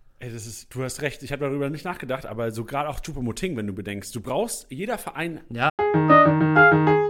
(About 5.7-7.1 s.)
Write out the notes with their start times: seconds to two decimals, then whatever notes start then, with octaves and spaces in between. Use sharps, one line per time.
5.79 G#4
5.94 D#3
6.09 D4 D#5
6.25 D#3
6.40 D#3
6.56 G#4 F5
6.71 D#3
6.87 G#4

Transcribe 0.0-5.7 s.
Ey, das ist, du hast recht, ich habe darüber nicht nachgedacht, aber so gerade auch Chupomoting, wenn du bedenkst, du brauchst, jeder Verein, Ja.